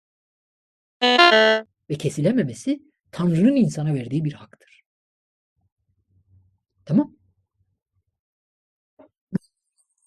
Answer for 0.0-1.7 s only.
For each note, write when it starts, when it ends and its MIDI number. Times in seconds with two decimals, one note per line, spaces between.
1.02 1.13 59
1.18 1.26 65
1.31 1.55 57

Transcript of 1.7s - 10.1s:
ve kesilememesi Tanrı'nın insana verdiği bir haktır. Tamam?